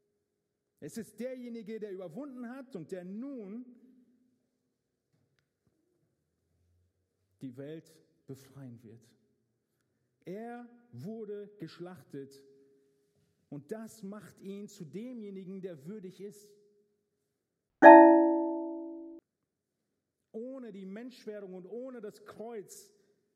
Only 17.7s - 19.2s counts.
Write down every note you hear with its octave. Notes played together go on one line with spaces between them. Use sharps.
C#4 E4 D5 E5 A5 A#5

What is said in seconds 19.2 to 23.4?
Ohne die Menschwerdung und ohne das Kreuz